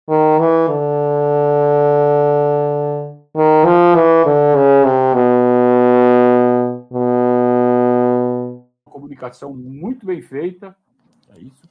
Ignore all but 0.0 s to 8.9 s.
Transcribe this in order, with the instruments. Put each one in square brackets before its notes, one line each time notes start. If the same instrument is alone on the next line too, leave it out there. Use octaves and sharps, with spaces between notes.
[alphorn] D#3
E3
D3
D#3
F3
E3
D3
C#3
C3
B2
B2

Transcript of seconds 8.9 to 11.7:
comunicação muito bem feita, isso